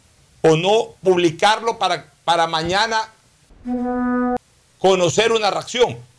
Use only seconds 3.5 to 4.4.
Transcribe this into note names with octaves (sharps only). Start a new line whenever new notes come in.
B3
B3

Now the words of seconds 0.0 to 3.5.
o no publicarlo para, para mañana